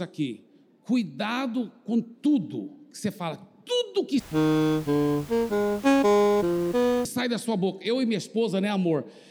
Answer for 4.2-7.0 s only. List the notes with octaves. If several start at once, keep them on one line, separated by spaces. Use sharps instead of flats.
D#3
D3
A#3
G#3
C#4
G#3
F3
B3